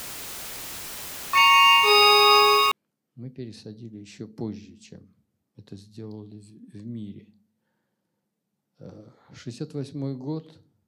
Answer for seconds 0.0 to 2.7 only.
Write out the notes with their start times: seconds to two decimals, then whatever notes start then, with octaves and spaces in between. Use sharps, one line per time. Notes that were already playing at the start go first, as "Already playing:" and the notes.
1.33 A#5 C#6 C#7 F7
1.84 G#4 D#6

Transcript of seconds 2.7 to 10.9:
мы пересадили еще позже, чем это сделали в мире. 68 э, год,